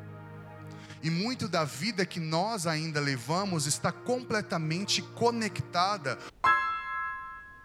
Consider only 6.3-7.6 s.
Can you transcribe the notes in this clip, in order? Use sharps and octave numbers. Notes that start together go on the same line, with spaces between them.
C6 E6 G#6